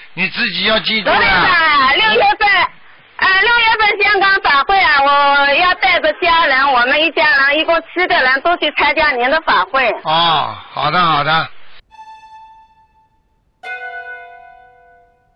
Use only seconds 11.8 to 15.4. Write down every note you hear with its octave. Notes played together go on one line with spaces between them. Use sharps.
A5
B4 F5 F#5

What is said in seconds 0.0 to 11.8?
你自己要记住卢台了。长，六月份，呃，六月份香港法会啊，我要带着家人，我们一家人一共七个人都去参加您的法会。哦，好的好的，